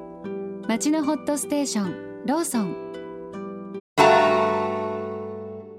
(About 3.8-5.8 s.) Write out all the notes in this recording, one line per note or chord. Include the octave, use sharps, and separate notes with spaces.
G2 A3 F#4 A5 A#5